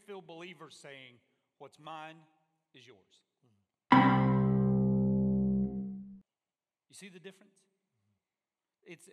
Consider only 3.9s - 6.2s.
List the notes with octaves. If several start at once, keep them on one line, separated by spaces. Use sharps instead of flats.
C2 C4 B5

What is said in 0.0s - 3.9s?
filled believer saying what's mine is yours.